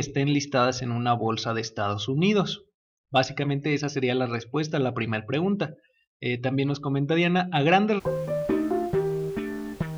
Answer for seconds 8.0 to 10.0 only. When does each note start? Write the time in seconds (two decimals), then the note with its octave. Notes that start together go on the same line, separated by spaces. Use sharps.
8.05 D#3 C5
8.28 D5
8.49 A3 D4 D#4
8.70 F4
8.93 D#3 G4
9.37 A3 D4
9.80 D#3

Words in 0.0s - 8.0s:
estén listadas en una bolsa de Estados Unidos. Básicamente esa sería la respuesta a la primera pregunta. Eh, también nos comenta Diana, a grandes